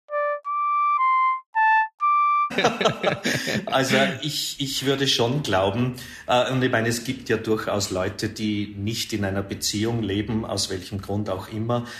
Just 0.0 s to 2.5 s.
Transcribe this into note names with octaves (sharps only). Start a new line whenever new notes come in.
D5
D6
C6
A5
D6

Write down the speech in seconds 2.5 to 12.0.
also ich, ich würde schon glauben, äh, und ich meine, es gibt ja durchaus Leute, die nicht in einer Beziehung leben, aus welchem Grund auch immer.